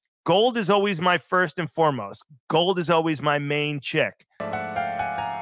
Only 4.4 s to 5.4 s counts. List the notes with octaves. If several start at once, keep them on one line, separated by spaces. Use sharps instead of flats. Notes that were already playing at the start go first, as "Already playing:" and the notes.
Already playing: G#2 F3 A3 D4 D5 E5
E5 F#5
F5 G5
F#5 G#5
G#5 A#5